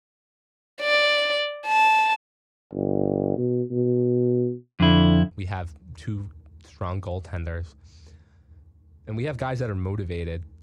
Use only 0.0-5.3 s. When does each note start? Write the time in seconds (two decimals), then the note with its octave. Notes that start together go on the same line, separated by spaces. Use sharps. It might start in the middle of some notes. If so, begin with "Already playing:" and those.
0.81 D5
1.66 A5
2.73 G1
3.37 B2
3.71 B2
4.80 F2 D3 E4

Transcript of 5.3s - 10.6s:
We have two strong goaltenders, and we have guys that are motivated